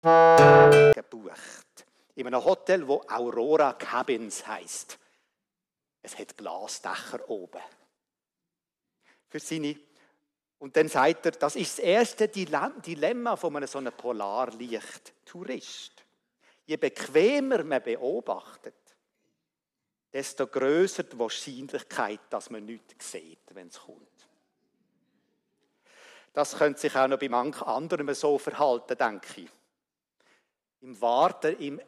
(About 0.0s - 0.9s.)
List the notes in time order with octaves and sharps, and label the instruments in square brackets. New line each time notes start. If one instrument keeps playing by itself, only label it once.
[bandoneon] E3
[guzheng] D3
E5 G5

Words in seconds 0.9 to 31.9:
gebucht. In einem Hotel, wo Aurora Cabins heißt. Es hat Glasdächer oben. Für seine und dann sagt er, das ist das erste Dilemma von einem so einem Polarlicht-Tourist. Je bequemer man beobachtet, desto größer die Wahrscheinlichkeit, dass man nichts sieht, wenn es kommt. Das könnte sich auch noch bei manchen anderen so verhalten, denke ich. Im Warten, im